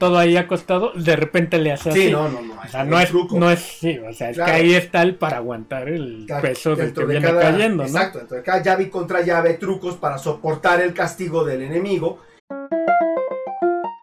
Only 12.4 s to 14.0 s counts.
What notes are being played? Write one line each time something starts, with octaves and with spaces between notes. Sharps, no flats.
C#4
E4
F5
E4
C5
C5
G5
F4
A#5